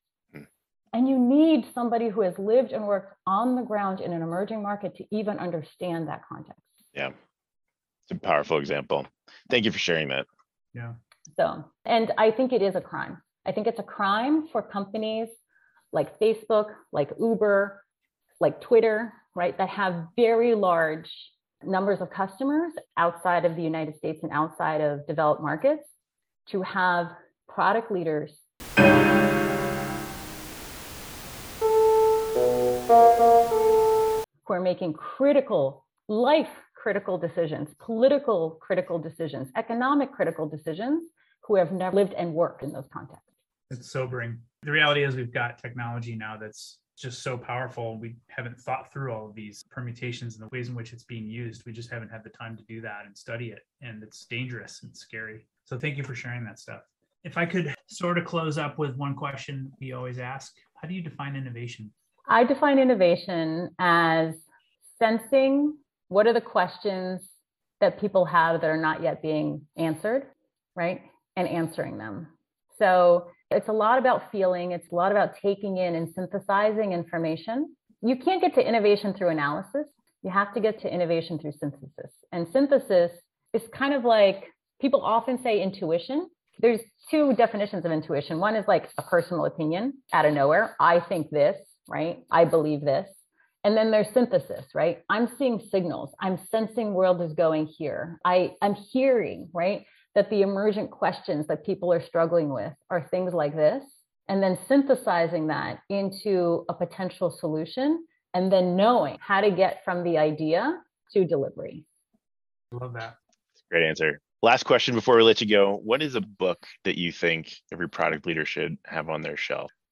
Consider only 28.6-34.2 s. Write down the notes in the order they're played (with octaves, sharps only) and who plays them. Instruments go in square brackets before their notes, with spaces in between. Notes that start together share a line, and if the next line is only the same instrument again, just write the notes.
[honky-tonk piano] C#2 D#3 G3 C#5 G6 D#7
[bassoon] A4
B2
A#3
A#3
A4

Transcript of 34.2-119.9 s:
who are making critical, life critical decisions, political critical decisions, economic critical decisions, who have never lived and worked in those contexts it's sobering. The reality is we've got technology now that's just so powerful. We haven't thought through all of these permutations and the ways in which it's being used. We just haven't had the time to do that and study it. And it's dangerous and scary. So thank you for sharing that stuff. If I could sort of close up with one question we always ask How do you define innovation? I define innovation as sensing what are the questions that people have that are not yet being answered, right? And answering them. So it's a lot about feeling, it's a lot about taking in and synthesizing information. You can't get to innovation through analysis. You have to get to innovation through synthesis. And synthesis is kind of like people often say intuition. There's two definitions of intuition. One is like a personal opinion out of nowhere. I think this, right? I believe this. And then there's synthesis, right? I'm seeing signals. I'm sensing world is going here. I, I'm hearing, right? That the emergent questions that people are struggling with are things like this, and then synthesizing that into a potential solution, and then knowing how to get from the idea to delivery. Love that. Great answer. Last question before we let you go. What is a book that you think every product leader should have on their shelf?